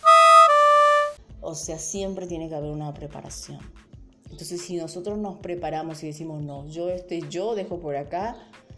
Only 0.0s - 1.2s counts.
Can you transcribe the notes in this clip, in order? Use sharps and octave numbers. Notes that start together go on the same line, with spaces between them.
E5 D#6
D5